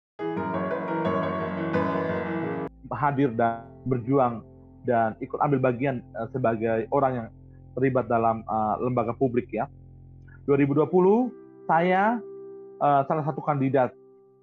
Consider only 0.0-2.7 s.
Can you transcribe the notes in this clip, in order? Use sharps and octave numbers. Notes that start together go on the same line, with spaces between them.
E3 G#4
F#2 A#4
F#1 C#5
F#1 B4
E3 A#4
F#2 C#5
F#1 C#5
F#1
E3
F#2 B4
F#1
F#1
E3
C#3